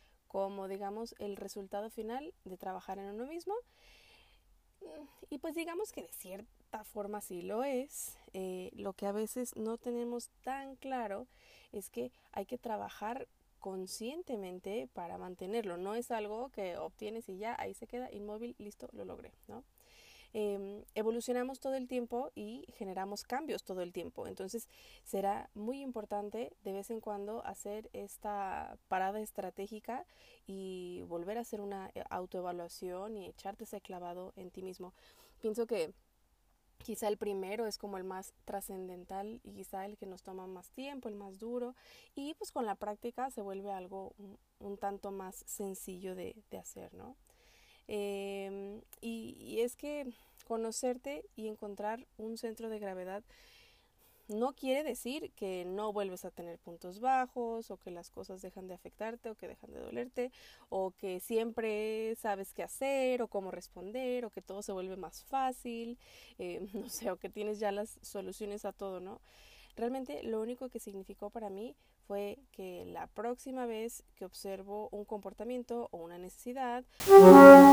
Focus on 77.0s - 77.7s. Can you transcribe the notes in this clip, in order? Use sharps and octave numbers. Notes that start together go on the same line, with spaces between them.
G4
F#3
C#4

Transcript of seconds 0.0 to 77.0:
como digamos el resultado final de trabajar en uno mismo. Y pues digamos que de cierta forma sí lo es. Eh, lo que a veces no tenemos tan claro es que hay que trabajar conscientemente para mantenerlo. No es algo que obtienes y ya ahí se queda inmóvil, listo, lo logré, ¿no? Em, evolucionamos todo el tiempo y generamos cambios todo el tiempo. Entonces será muy importante de vez en cuando hacer esta parada estratégica y volver a hacer una eh, autoevaluación y echarte ese clavado en ti mismo. Pienso que Quizá el primero es como el más trascendental y quizá el que nos toma más tiempo, el más duro y pues con la práctica se vuelve algo un, tanto más sencillo de, de hacer, ¿no? Em, y, es que conocerte y encontrar un centro de gravedad no quiere decir que no vuelves a tener puntos bajos o que las cosas dejan de afectarte o que dejan de dolerte o que siempre sabes qué hacer o cómo responder o que todo se vuelve más fácil, eh, no sé, o que tienes ya las soluciones a todo, ¿no? Realmente lo único que significó para mí fue que la próxima vez que observo un comportamiento o una necesidad